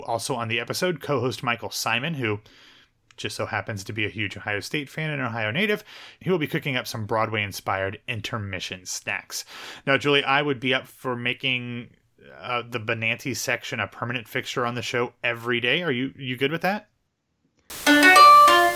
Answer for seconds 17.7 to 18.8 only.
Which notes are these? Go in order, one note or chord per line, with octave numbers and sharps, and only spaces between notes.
D4
F#4
D5
F4